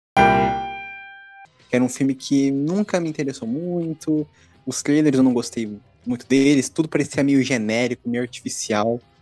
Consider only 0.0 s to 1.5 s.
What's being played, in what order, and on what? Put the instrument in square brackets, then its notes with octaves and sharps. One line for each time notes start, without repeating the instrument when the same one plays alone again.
[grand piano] C2 A#2 G3 A#3 G5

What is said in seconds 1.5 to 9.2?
que era um filme que nunca me interessou muito, os trailers eu não gostei muito deles, tudo parecia meio genérico, meio artificial.